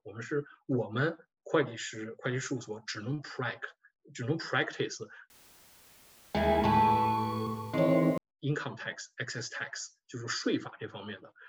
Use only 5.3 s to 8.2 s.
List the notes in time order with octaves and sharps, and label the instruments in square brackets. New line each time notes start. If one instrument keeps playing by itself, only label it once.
[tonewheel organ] D#2 G#3 G#5 [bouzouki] D#3 E3 E4
[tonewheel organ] A2 C#6 [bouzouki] G4 A4 B4
[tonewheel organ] D#3 E3 C4 [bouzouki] G#3 C#5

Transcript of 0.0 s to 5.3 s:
我们是我们会计师会计事务所只能 practice 只能 practice